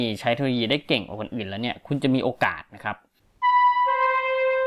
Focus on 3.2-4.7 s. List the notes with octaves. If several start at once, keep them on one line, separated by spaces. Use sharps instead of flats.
B5
C5